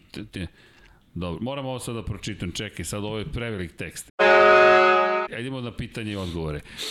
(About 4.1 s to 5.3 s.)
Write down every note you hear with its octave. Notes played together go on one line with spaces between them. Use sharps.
F#3 G#3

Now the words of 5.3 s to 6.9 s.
Ajde idemo na pitanje i odgovore.